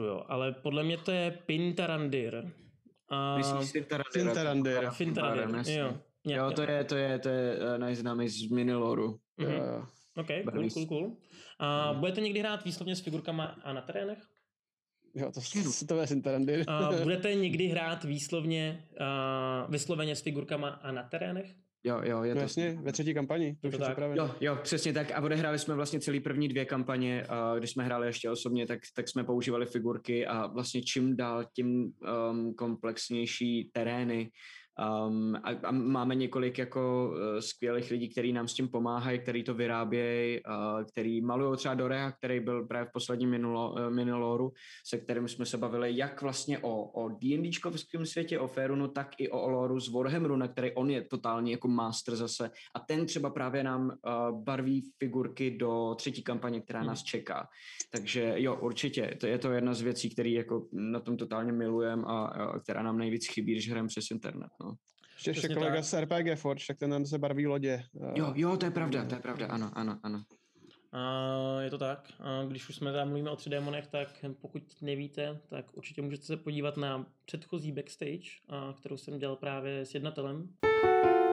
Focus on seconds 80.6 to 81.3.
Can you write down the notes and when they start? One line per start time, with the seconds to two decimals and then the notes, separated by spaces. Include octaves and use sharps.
80.63 A4
80.83 F#4
81.03 F4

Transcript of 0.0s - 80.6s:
jo, ale podle mě to je Pintarandir. Myslíš Fintarandir? Fintarandir. Fintarandir, jo. Jo, to je, to je, to je uh, nejznámý z Miniloru. Mhm. Jo. OK, cool, cool, cool. A budete někdy hrát výslovně s figurkama a na terénech? Jo, to, to je Sintarandir. A budete někdy hrát výslovně, a vysloveně s figurkama a na terénech? Jo, jo, je No to. jasně, ve třetí kampani, to už to je tak. připravené. Jo, jo, přesně tak. A odehráli jsme vlastně celý první dvě kampaně, a když jsme hráli ještě osobně, tak, tak jsme používali figurky a vlastně čím dál tím um, komplexnější terény. Um, a, a máme několik jako uh, skvělých lidí, kteří nám s tím pomáhají, kteří to vyrábějí, uh, který malují třeba Dorea, který byl právě v posledním minulo, uh, Miniloru, se kterým jsme se bavili jak vlastně o, o D&Dčkovském světě, o Ferunu, tak i o Oloru z Warhammeru, na který on je totální jako master zase. A ten třeba právě nám uh, barví figurky do třetí kampaně, která Mhm. nás čeká. Takže jo, určitě. To je to jedna z věcí, které jako na tom totálně milujem a, a která nám nejvíc chybí, když hrajeme přes internet. No. Ještě, ještě Přesně kolega tak. z RPG Forge, tak ten nám se barví lodě. Jo, jo, to je pravda, to je pravda, ano, ano, ano. A je to tak. A když už jsme tam mluvíme o 3 démonech, tak pokud nevíte, tak určitě můžete se podívat na předchozí backstage, a, kterou jsem dělal právě s jednatelem